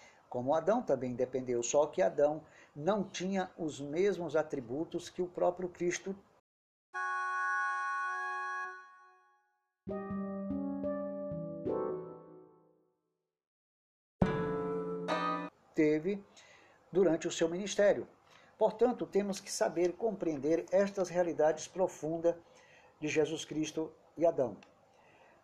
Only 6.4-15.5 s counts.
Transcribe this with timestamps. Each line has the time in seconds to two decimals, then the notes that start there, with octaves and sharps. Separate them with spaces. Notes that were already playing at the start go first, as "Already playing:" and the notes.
6.94 F#4 G#5
9.87 G3 G4 D#5
10.10 G3
10.50 C#4
10.84 D5
11.31 E3
11.65 D#4 F#4 G4 A4 B4 C5
14.21 D3 E3 F3 C#4 A4
15.08 D4 D#4 G4 B4 D#5